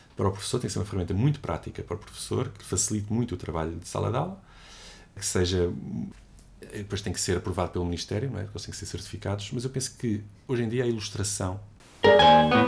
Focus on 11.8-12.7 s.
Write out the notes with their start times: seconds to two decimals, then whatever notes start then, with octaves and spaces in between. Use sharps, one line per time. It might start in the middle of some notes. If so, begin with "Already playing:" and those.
12.04 G#4 A#4 D5
12.19 D#2 C5 G#5
12.51 A2 B3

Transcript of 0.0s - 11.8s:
para o professor, tem que ser uma ferramenta muito prática para o professor, que facilite muito o trabalho de sala de aula, que seja. eh, Depois tem que ser aprovado pelo Ministério, não é? Eles têm que ser certificados, mas eu penso que hoje em dia a ilustração,